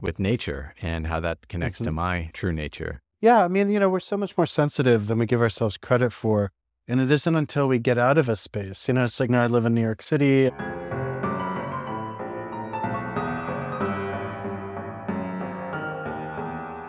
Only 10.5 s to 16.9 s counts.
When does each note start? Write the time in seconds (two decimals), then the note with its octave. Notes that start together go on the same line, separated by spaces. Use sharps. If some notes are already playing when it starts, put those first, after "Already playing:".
Already playing: C#2
10.59 F2 G#6
10.91 F1
11.23 F#2 D6
11.40 B5
11.56 F#1 B5
11.72 C6
11.87 A2 B5
12.19 A#1
12.52 A2 A#5
12.73 A5
12.83 B1
12.94 C#6
13.16 E2 D#6
13.48 F#1
13.72 D#6
13.80 G2 E6
14.13 A1
14.44 G2
14.77 A1
15.08 F#2
15.40 G#1
15.73 D#3 F6
16.05 D#2
16.37 E2